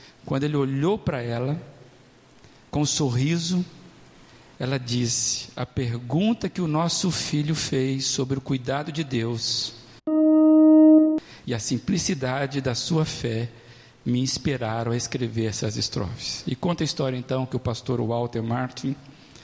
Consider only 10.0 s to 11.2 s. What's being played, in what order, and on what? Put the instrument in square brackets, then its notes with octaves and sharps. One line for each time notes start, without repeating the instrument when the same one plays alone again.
[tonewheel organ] D#4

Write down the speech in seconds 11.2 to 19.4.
e a simplicidade da sua fé me inspiraram a escrever essas estrofes. E conta a história então que o pastor Walter Martin